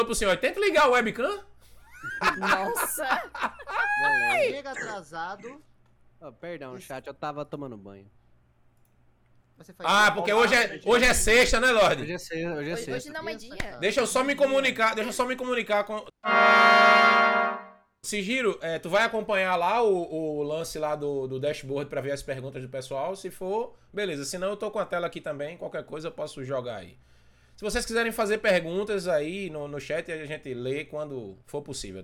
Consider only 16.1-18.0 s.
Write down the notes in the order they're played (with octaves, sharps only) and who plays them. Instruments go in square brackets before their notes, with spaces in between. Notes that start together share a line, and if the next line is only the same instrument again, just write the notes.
[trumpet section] G3 G#3 A#3 D#5 F5 C#6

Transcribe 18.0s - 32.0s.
Sigiro, é, tu vai acompanhar lá o, o lance lá do, do dashboard pra ver as perguntas do pessoal. Se for, beleza. Se não, eu tô com a tela aqui também. Qualquer coisa eu posso jogar aí. Se vocês quiserem fazer perguntas aí no, no chat, a gente lê quando for possível,